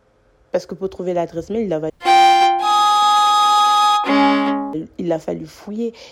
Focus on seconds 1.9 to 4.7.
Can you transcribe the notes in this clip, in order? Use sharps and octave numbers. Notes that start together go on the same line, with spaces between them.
F4 G5
G#5 D#6
G#3 C#4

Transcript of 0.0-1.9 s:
Parce que pour trouver l'adresse mail,